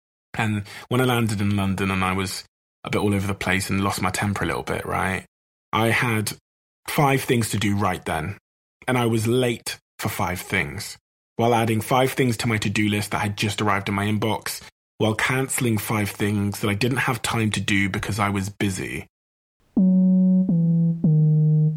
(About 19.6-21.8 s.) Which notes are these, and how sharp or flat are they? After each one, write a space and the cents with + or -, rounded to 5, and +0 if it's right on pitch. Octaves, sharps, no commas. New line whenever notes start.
F#3 +5
E3 +20
D#3 -20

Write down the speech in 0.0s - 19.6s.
And when I landed in London and I was a bit all over the place and lost my temper a little bit, right? I had five things to do right then. And I was late for five things while adding five things to my to do list that had just arrived in my inbox while cancelling five things that I didn't have time to do because I was busy.